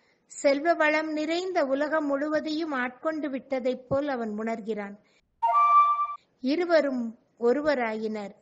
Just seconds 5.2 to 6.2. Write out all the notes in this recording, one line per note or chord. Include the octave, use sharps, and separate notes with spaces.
A#5
F5
D6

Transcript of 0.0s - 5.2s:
செல்வ வளம் நிறைந்த உலகம் முழுவதையும் ஆட்கொண்டு விட்டதைப் போல் அவன் உணர்கிறான்.